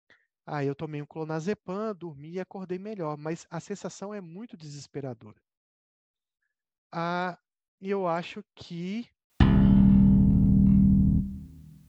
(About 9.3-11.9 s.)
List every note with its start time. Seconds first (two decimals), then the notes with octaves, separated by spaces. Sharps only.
9.40 D#1 C2